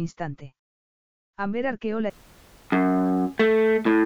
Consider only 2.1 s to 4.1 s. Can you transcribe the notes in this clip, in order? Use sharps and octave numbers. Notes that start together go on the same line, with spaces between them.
F#2
A3
A2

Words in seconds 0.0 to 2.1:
instante. Amber arqueó la